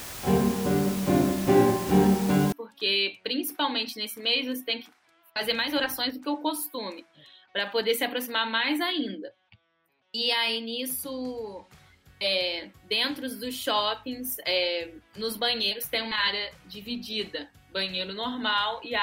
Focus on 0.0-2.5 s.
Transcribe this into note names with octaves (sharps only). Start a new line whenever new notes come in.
D2 C3 G3 A#3
D3 G3 D4
D2 C3 G3 D4 F4
A#2 F3 D4 G4
D2 D3 G3 A#3
D3 G3 D4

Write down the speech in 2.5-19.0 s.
porque principalmente nesse mês você tem que fazer mais orações do que o costume, para poder se aproximar mais ainda. E aí nisso é, dentro dos shoppings, é, nos banheiros tem uma área dividida, banheiro normal e a